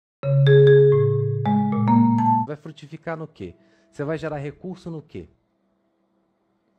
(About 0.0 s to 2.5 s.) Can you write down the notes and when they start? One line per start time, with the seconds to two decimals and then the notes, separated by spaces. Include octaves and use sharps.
0.23 C#3
0.47 G#4
0.67 G#4
0.92 A2
1.46 G#3
1.72 A#2
1.88 A#3
2.18 A5